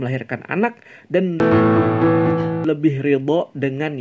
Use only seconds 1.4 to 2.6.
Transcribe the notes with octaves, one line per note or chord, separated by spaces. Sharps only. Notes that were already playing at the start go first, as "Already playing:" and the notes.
Already playing: B2 E3 A3
A2
A2
E3
E3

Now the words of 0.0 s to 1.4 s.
melahirkan anak dan